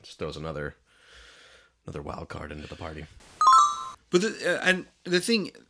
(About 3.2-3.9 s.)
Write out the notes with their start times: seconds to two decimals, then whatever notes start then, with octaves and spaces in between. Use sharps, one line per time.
3.41 D#6
3.47 C6
3.53 E6
3.58 D6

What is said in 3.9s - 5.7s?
But the, uh, and the thing